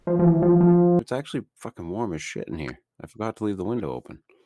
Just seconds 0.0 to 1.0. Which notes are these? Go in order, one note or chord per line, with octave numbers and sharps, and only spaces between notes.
F3
F3
E3
F3
F3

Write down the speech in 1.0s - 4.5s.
It's actually fucking warm as shit in here. I forgot to leave the window open.